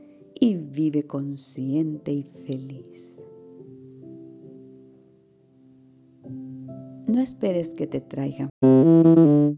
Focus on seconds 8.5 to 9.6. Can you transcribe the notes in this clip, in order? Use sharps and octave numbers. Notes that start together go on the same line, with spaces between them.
C3
E3
E3
E3
D3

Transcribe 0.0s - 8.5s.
y vive consciente y feliz. No esperes que te traigan